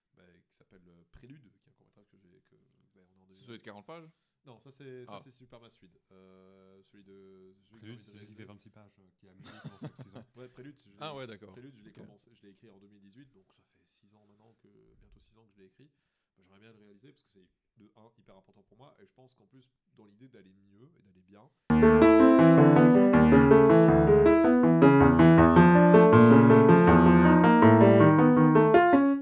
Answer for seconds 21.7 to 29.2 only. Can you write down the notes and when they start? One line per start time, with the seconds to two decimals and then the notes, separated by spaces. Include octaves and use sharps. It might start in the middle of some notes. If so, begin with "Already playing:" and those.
Already playing: D#2
21.82 A3
22.02 E4
22.20 C4
22.39 E3
22.58 D3
22.76 B3
22.94 G3
23.13 D#2
23.32 C#3
23.51 A3
23.69 E3
23.88 D2
24.07 G#3
24.26 E4
24.44 B3
24.63 E3
24.82 C#3
25.00 E2
25.19 E3
25.38 E2
25.56 F3
25.75 D4
25.94 A3
26.13 A#2
26.31 C#3
26.50 A3
26.69 F3
26.87 E2
27.06 F3
27.25 D#4
27.44 A#3
27.62 A2
27.81 G3
28.00 D#3
28.18 B3
28.36 D#3
28.55 A3
28.74 F4
28.93 C#4